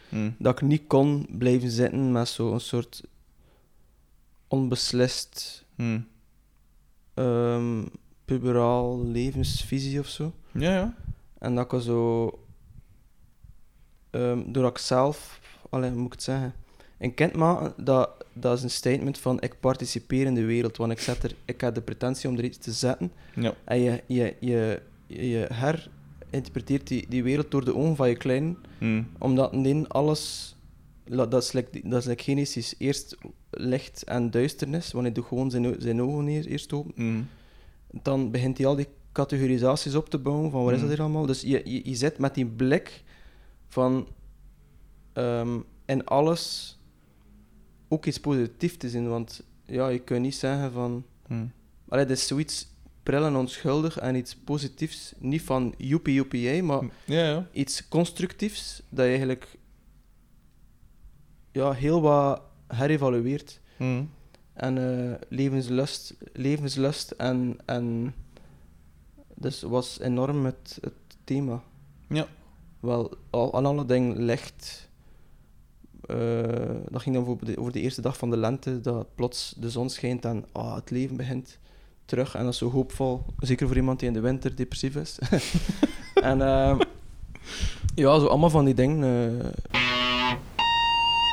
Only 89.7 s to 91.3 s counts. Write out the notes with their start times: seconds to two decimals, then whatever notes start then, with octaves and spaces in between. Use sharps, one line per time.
89.75 B2
90.59 A#5